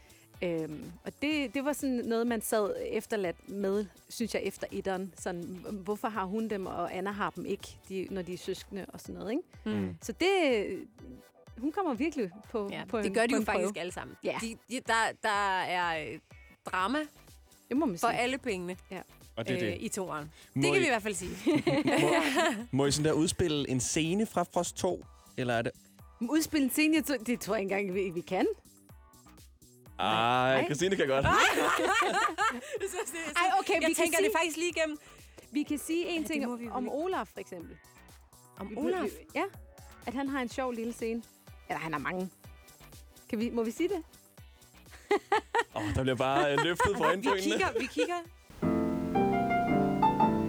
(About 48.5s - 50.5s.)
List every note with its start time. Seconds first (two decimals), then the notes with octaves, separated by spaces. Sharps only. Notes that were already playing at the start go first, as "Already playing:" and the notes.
48.62 F2 E3 A3
49.15 C3 G3 A#3 G5
49.32 F5
49.50 F5
49.67 F2 D3 G3 F5
50.02 A5
50.20 G2 E3 A3 A5